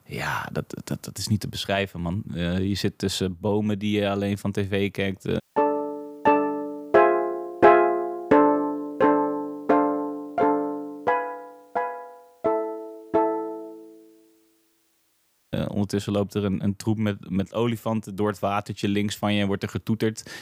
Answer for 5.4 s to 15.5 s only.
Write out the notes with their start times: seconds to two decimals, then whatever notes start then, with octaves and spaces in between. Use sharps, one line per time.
5.56 D4 A4 D5 A5
6.25 D4 A4 D5 A5
6.94 F4 G#4 C5 E5 G#5
7.63 F4 G#4 C5 E5 G#5
8.31 D4 A4 C5
9.01 D4 A4 C5
9.69 D4 A4 C5 F5
10.38 D4 A4 C5 F5
11.07 B4 F5 G#5 B5
11.75 B4 F5 G#5 B5
12.44 E4 A4 E5
13.14 E4 A4 E5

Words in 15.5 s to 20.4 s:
Ondertussen loopt er een, een troep met, met olifanten door het watertje links van je en wordt er getoeterd.